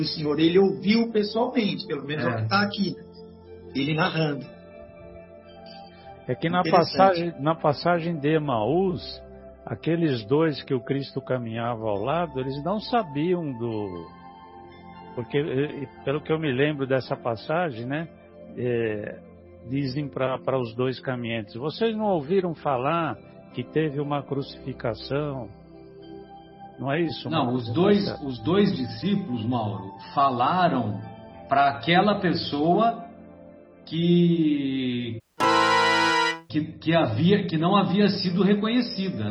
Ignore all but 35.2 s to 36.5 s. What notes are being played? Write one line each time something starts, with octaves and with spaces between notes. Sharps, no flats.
A2 E3 A#4 C5 B5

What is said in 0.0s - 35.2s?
Senhor. Ele ouviu pessoalmente, pelo menos é, o que está aqui, ele narrando. É que na passagem, na passagem de Emaús, aqueles dois que o Cristo caminhava ao lado, eles não sabiam do. Porque, eh, pelo que eu me lembro dessa passagem, né? É, dizem para os dois caminhantes: Vocês não ouviram falar que teve uma crucificação? Não é isso? Não, os dois, os dois discípulos, Mauro, falaram para aquela pessoa que,